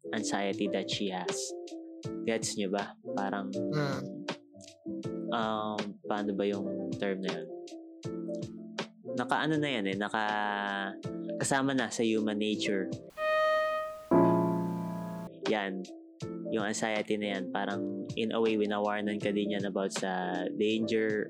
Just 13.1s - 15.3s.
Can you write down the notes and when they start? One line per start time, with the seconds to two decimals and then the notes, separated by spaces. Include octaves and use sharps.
13.19 D#5
14.11 A#2 F3 G#3 C#4 E4